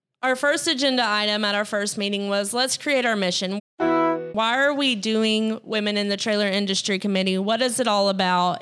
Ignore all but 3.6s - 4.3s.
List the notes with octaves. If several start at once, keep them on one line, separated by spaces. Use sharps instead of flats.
E3 B3 E4 F#4